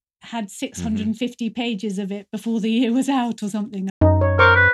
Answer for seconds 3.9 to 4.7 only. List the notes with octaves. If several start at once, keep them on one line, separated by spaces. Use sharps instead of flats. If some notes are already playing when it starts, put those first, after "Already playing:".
F#2 D#4
C#5
A#4 C5 C#6 D6
B4